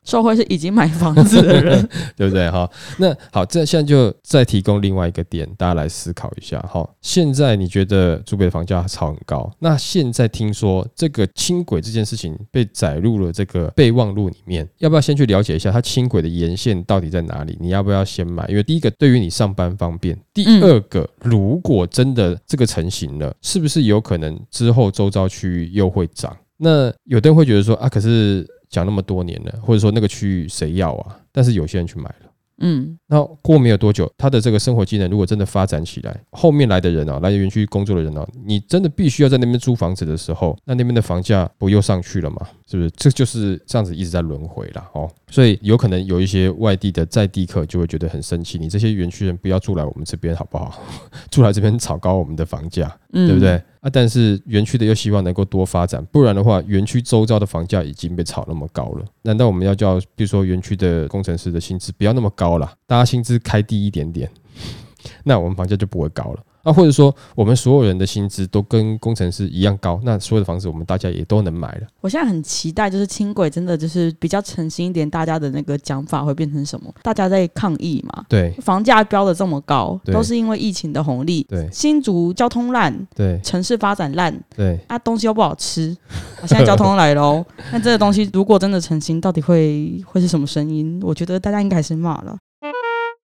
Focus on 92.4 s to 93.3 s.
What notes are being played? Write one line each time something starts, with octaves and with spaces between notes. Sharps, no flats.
D4
B4
A#4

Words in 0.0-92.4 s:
受惠是已经买房子的人。对不对？哈，那好，这现在就再提供另外一个点，大家来思考一下。哈，现在你觉得竹北的房价炒很高，那现在听说这个轻轨这件事情被载入了这个备忘录里面，要不要先去了解一下它轻轨的沿线到底在哪里？你要不要先买？因为第一个对于你上班方便，第二个如果真的这个成型了，是不是有可能之后周遭区域又会涨？那有的人会觉得说啊，可是讲那么多年了，或者说那个区域谁要啊？但是有些人去买了。嗯那过没有多久，他的这个生活技能如果真的发展起来，后面来的人啊，来园区工作的人啊，你真的必须要在那边租房子的时候，那那边的房价不又上去了吗？是不是？这就是这样子一直在轮回了。哦。所以有可能有一些外地的在地客就会觉得很生气，你这些园区人不要住来我们这边好不好？住来这边炒高我们的房价，嗯，对不？对？啊，但是园区的又希望能够多发展，不然的话，园区周遭的房价已经被炒那么高了，难道我们要叫，比如说园区的工程师的薪资不要那么高了，大家薪资开低一点点，那我们房价就不会高了。啊，或者说我们所有人的薪资都跟工程师一样高，那所有的房子我们大家也都能买了。我现在很期待，就是轻轨真的就是比较诚心一点，大家的那个讲法会变成什么？大家在抗议嘛，对房价飙的这么高，都是因为疫情的红利。对新竹交通烂，对城市发展烂，对，啊，东西又不好吃。啊现在交通来喽， 那这个东西如果真的成型，到底会会是什么声音？我觉得大家应该还是骂了。